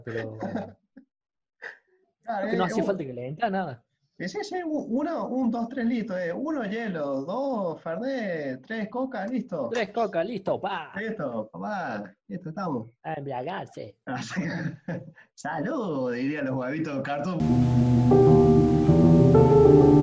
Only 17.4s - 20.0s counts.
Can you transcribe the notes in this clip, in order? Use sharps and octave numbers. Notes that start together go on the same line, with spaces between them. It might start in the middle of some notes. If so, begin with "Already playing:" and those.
Already playing: D#2
B2
B2
B2
B2
D#3 G4
D#2
D#2
D#3
D#3
E2
E2
C3
D#2 A4
D#2 G#4
D3 G4
D3 G4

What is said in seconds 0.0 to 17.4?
pero Claro, no eh, hacía un- falta que le entra nada. Sí, sí, sí, u- uno, un, dos, tres litros, eh. Uno hielo, dos Fernet, tres coca, listo. Tres coca, listo, pa, Listo, papá, listo, estamos. a embriagarse. Salud, dirían los huevitos de cartón,